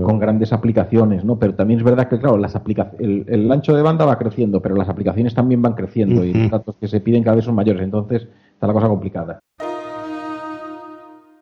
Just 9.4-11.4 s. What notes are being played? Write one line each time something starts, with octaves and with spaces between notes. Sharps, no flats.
D#4 F4 A#4 D#5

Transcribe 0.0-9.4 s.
con grandes aplicaciones, ¿no? Pero también es verdad que, claro, las el, el, ancho de banda va creciendo, pero las aplicaciones también van creciendo uh -huh. y los datos que se piden cada vez son mayores. Entonces, está la cosa complicada.